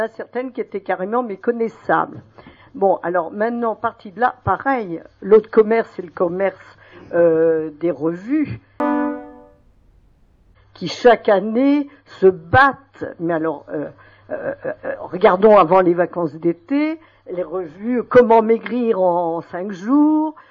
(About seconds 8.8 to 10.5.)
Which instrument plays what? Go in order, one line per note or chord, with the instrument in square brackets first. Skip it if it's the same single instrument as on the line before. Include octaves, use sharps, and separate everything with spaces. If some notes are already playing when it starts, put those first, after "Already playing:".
Already playing: [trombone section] B3 D4